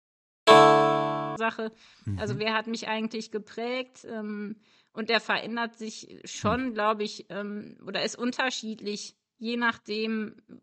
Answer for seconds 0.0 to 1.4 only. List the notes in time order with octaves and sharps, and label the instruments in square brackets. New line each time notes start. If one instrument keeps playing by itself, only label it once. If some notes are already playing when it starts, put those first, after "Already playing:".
[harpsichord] D3 A3 E4